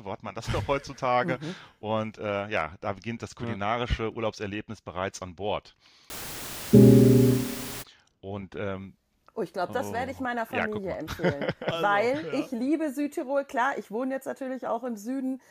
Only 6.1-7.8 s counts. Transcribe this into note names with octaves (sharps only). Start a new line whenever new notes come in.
C#2 B2 G#3 C#4 G4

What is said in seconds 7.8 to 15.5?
Und ähm, Oh, ich glaube, das oh. werde ich oh. meiner Familie ja, empfehlen. also, weil ja. ich liebe Südtirol. Klar, ich wohne jetzt natürlich auch im Süden.